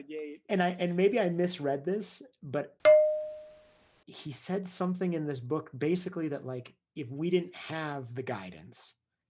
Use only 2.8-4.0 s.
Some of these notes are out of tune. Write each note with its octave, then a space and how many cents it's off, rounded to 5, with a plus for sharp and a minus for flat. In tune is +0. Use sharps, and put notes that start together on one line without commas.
D#5 -30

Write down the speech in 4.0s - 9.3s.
he said something in this book basically that like if we didn't have the guidance,